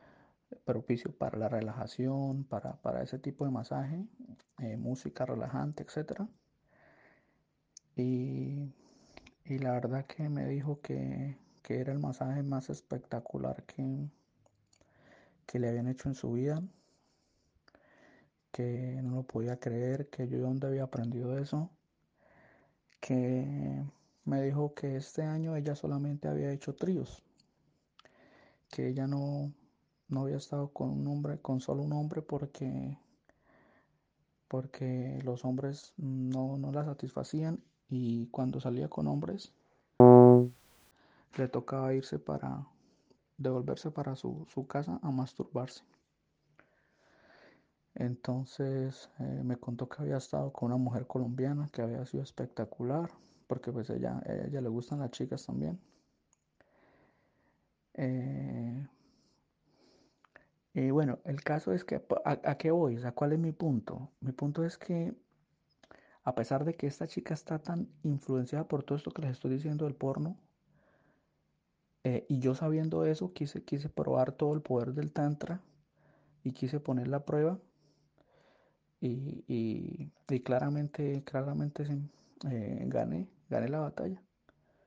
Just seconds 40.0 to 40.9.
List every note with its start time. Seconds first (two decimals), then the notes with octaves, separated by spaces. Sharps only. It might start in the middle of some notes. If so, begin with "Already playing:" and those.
Already playing: B2